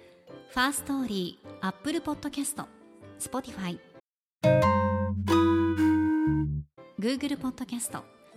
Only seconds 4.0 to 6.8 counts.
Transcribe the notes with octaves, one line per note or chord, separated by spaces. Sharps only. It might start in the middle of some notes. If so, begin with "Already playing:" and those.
G#1 C3 F#3 D#4 C5
F#2 G3 G#3 A#5 C6
E4 B4 B5 D#6
D#4
D2